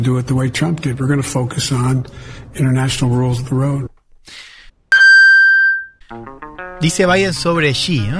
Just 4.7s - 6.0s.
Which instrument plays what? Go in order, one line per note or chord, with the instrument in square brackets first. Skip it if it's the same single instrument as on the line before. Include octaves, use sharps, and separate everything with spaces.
[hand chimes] G6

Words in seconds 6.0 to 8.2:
Dice Biden sobre Xi,